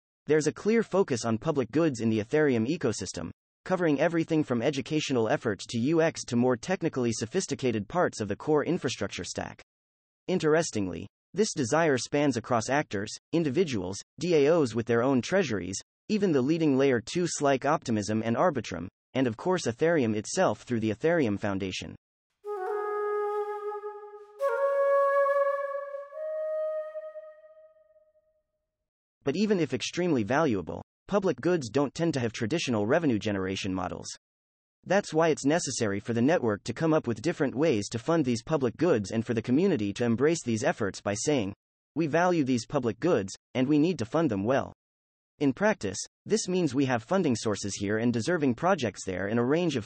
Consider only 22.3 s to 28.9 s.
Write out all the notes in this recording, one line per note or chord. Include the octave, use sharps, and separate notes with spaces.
G#4
F#4
A#4
G#4
C#5
A#4
C#5
D#5